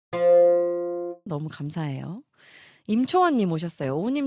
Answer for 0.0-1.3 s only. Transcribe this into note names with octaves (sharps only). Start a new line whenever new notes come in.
F3 F4